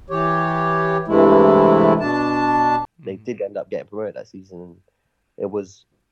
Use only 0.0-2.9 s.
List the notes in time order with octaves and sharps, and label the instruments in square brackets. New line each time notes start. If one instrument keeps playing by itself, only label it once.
[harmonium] E3 G4 C#5
G2 C3 E3 G#3 A3 E4
B2 D4 A5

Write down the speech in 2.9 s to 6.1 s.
They Mhm. did end up getting promoted that season. It was